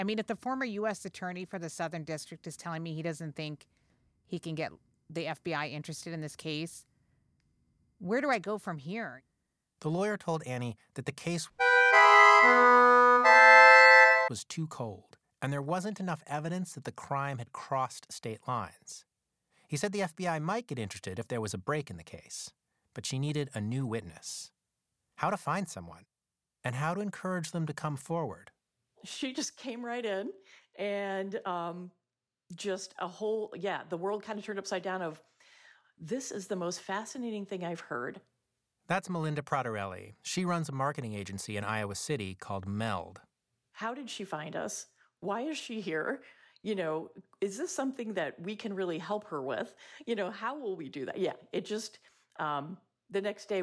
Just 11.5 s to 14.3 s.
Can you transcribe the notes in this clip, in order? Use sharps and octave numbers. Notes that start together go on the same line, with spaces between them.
B4 G5
G#4 E5 B5 C6
B3
C5 E5 A5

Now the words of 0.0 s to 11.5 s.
mean, if the former U.S. attorney for the Southern District is telling me he doesn't think he can get the FBI interested in this case, where do I go from here? The lawyer told Annie that the case